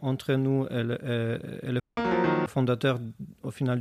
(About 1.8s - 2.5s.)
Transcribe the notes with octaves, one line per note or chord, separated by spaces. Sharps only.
A#3
F#3
F3
D#3